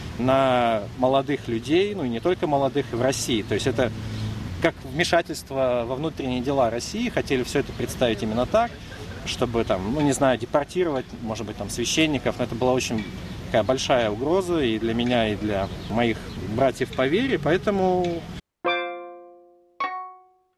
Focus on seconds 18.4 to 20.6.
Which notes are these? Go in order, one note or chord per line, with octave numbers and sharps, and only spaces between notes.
F4 C5 D6
F#4 C#6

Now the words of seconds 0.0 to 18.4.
на молодых людей, ну и не только молодых, и в России. То есть это как вмешательство во внутренние дела России, хотели все это представить именно так, чтобы там, ну не знаю, депортировать, может быть, там священников, но это была очень такая большая угроза и для меня, и для моих братьев по вере, поэтому